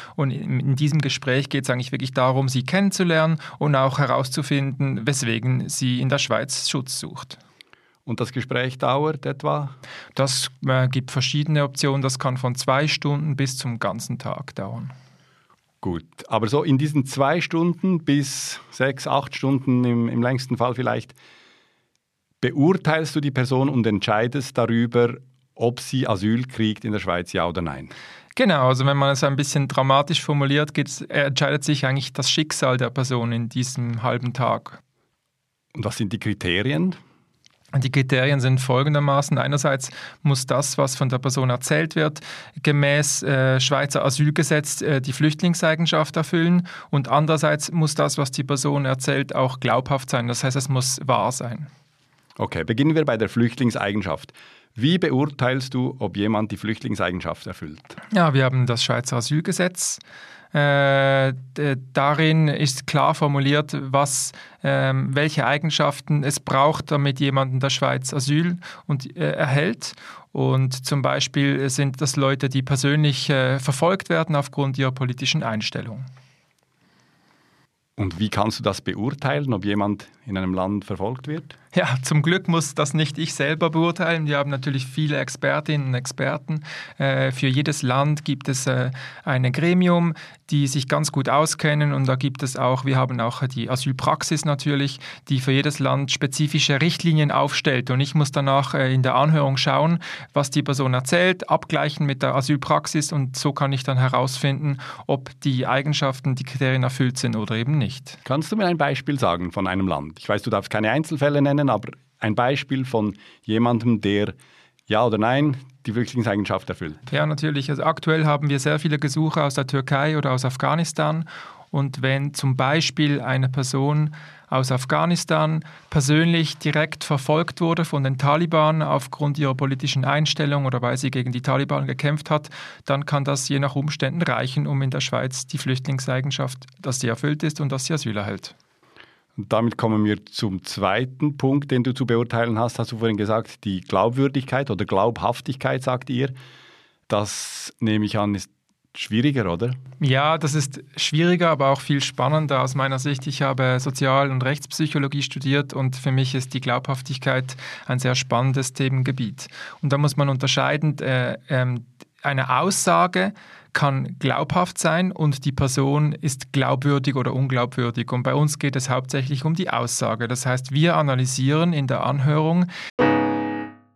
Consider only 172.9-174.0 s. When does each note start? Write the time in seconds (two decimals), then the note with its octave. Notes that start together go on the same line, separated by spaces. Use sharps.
172.99 G#2 C#3 B3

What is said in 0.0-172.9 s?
Und in diesem Gespräch geht es eigentlich wirklich darum, sie kennenzulernen und auch herauszufinden, weswegen sie in der Schweiz Schutz sucht. Und das Gespräch dauert etwa? Das äh, gibt verschiedene Optionen. Das kann von zwei Stunden bis zum ganzen Tag dauern. Gut, aber so in diesen zwei Stunden bis sechs, acht Stunden im, im längsten Fall vielleicht, beurteilst du die Person und entscheidest darüber, ob sie Asyl kriegt in der Schweiz, ja oder nein. Genau, also wenn man es ein bisschen dramatisch formuliert, äh, entscheidet sich eigentlich das Schicksal der Person in diesem halben Tag. Und was sind die Kriterien? Die Kriterien sind folgendermaßen. Einerseits muss das, was von der Person erzählt wird, gemäß äh, Schweizer Asylgesetz äh, die Flüchtlingseigenschaft erfüllen. Und andererseits muss das, was die Person erzählt, auch glaubhaft sein. Das heißt, es muss wahr sein. Okay, beginnen wir bei der Flüchtlingseigenschaft. Wie beurteilst du, ob jemand die Flüchtlingseigenschaft erfüllt? Ja, wir haben das Schweizer Asylgesetz. Äh, darin ist klar formuliert, was, ähm, welche Eigenschaften es braucht, damit jemand in der Schweiz Asyl und, äh, erhält. Und zum Beispiel sind das Leute, die persönlich äh, verfolgt werden aufgrund ihrer politischen Einstellung. Und wie kannst du das beurteilen, ob jemand in einem Land verfolgt wird? Ja, zum Glück muss das nicht ich selber beurteilen. Wir haben natürlich viele Expertinnen und Experten. Äh, für jedes Land gibt es äh, ein Gremium, die sich ganz gut auskennen und da gibt es auch, wir haben auch die Asylpraxis natürlich, die für jedes Land spezifische Richtlinien aufstellt und ich muss danach äh, in der Anhörung schauen, was die Person erzählt, abgleichen mit der Asylpraxis und so kann ich dann herausfinden, ob die Eigenschaften, die Kriterien erfüllt sind oder eben nicht. Kannst du mir ein Beispiel sagen von einem Land? Ich weiß, du darfst keine Einzelfälle nennen, aber ein Beispiel von jemandem, der ja oder nein die Flüchtlingseigenschaft erfüllt. Ja, natürlich. Also aktuell haben wir sehr viele Gesuche aus der Türkei oder aus Afghanistan. Und wenn zum Beispiel eine Person aus Afghanistan persönlich direkt verfolgt wurde von den Taliban aufgrund ihrer politischen Einstellung oder weil sie gegen die Taliban gekämpft hat, dann kann das je nach Umständen reichen, um in der Schweiz die Flüchtlingseigenschaft, dass sie erfüllt ist und dass sie Asyl erhält. Und damit kommen wir zum zweiten Punkt, den du zu beurteilen hast. Hast du vorhin gesagt, die Glaubwürdigkeit oder Glaubhaftigkeit, sagt ihr. Das nehme ich an, ist schwieriger, oder? Ja, das ist schwieriger, aber auch viel spannender aus meiner Sicht. Ich habe Sozial- und Rechtspsychologie studiert und für mich ist die Glaubhaftigkeit ein sehr spannendes Themengebiet. Und da muss man unterscheiden, äh, ähm, eine Aussage kann glaubhaft sein und die Person ist glaubwürdig oder unglaubwürdig. Und bei uns geht es hauptsächlich um die Aussage. Das heißt, wir analysieren in der Anhörung